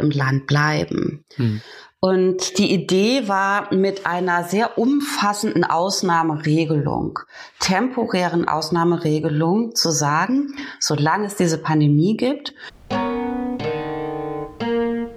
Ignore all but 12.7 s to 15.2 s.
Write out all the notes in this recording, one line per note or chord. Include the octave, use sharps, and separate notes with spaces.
B3 C#4 A#4
D3 D#3
A#3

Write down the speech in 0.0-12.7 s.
im Land bleiben. Hm. Und die Idee war mit einer sehr umfassenden Ausnahmeregelung, temporären Ausnahmeregelung zu sagen, solange es diese Pandemie gibt,